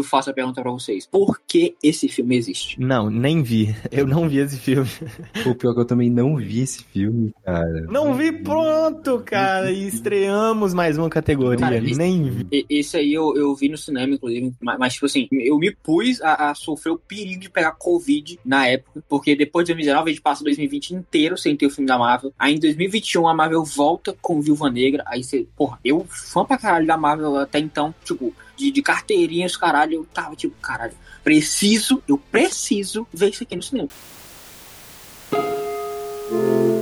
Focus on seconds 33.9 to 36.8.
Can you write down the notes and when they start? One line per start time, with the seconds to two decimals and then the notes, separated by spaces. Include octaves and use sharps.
35.33 G#4 F5
36.31 C3 A3 F4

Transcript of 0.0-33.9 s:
faço a pergunta pra vocês. Por que esse filme existe? Não, nem vi. Eu não vi esse filme. O pior é que eu também não vi esse filme, cara. Não vi pronto, cara. E estreamos mais uma categoria. Cara, esse- nem vi. Esse aí eu, eu vi no cinema, inclusive, mas, mas, tipo assim, eu me pus a, a sofrer o perigo de pegar Covid na época, porque depois de 2019 a gente passa o 2020 inteiro sem ter o filme da Marvel. Aí em 2021 a Marvel volta com Viúva Negra. Aí você, porra, eu fã pra caralho da Marvel até então, tipo, de, de carteirinhas, caralho, eu tava tipo, caralho, preciso, eu preciso ver isso aqui no cinema.